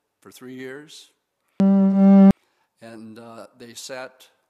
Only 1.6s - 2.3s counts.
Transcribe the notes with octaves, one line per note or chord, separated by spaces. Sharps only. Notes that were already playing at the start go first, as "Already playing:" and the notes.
Already playing: G3
G3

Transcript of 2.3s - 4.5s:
and uh, they sat